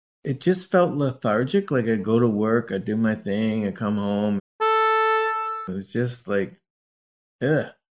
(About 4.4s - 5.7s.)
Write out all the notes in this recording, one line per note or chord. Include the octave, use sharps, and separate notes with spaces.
A4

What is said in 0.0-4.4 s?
it just felt lethargic. Like I go to work, I do my thing, I come home.